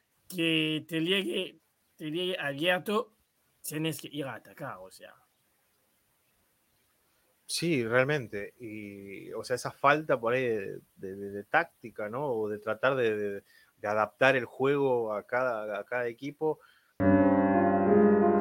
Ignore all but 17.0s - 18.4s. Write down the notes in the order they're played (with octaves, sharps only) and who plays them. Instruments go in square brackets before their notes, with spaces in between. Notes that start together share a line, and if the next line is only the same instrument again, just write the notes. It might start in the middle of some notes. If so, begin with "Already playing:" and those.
Already playing: [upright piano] G2 [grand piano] C#4
[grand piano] C5
F4
G#3
F4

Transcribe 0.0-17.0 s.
que te llegue, te llegue abierto, tienes que ir a atacar, o sea. Sí, realmente. Y, o sea, esa falta por ahí de, de, táctica, ¿no? O de tratar de, adaptar el juego a cada, a cada equipo,